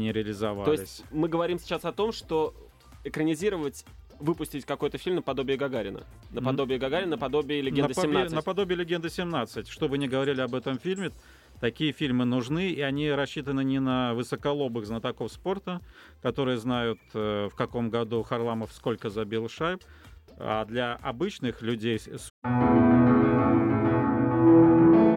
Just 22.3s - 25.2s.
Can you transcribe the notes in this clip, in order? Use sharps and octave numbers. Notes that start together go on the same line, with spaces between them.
B2 B3
A2 C#3
A2
B2
A2 C#3
B2
B3
A2 C#4
A2
A2 C#3
B2
A2
B2
B2 E4
B2 E3
B2 E3
C#3 F#3
E3 A3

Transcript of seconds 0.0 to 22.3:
не реализовались. То есть мы говорим сейчас о том, что экранизировать выпустить какой-то фильм наподобие Гагарина. Наподобие Гагарина, наподобие Легенды наподобие, 17. Наподобие Легенды 17. Что бы ни говорили об этом фильме, такие фильмы нужны, и они рассчитаны не на высоколобых знатоков спорта, которые знают, э, в каком году Харламов сколько забил шайб, а для обычных людей с